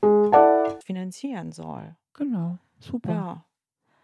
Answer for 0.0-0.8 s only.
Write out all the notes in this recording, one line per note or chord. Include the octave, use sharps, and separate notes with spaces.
G#3
E4 A4 D5 F#5 A5